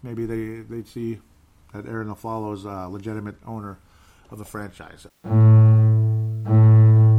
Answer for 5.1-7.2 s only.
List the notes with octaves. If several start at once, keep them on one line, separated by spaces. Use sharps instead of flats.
A2
A2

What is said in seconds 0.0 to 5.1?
Maybe they they'd see that Arron Afflalo's a legitimate owner of the franchise.